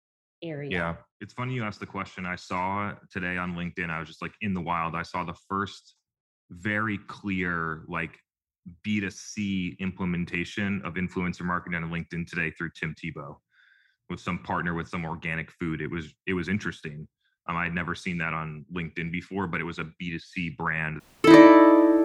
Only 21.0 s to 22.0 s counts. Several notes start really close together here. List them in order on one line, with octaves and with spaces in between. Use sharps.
A4 E4 D#4 D5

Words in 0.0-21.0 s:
area. Yeah. It's funny you asked the question. I saw today on LinkedIn, I was just like in the wild, I saw the first very clear, like B2C implementation of influencer marketing on LinkedIn today through Tim Tebow with some partner with some organic food. It was it was interesting. Um, I had never seen that on LinkedIn before, but it was a B2C brand